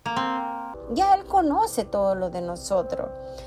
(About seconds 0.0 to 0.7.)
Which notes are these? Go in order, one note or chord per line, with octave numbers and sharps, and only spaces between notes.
A#3
C4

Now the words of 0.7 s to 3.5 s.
Ya Él conoce todo lo de nosotros.